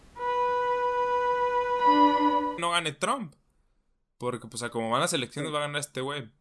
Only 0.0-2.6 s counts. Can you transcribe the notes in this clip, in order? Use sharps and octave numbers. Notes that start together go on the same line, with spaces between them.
B4
D4 B5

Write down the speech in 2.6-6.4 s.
no gane Trump. Porque, pues, a como van las elecciones va a ganar este güey.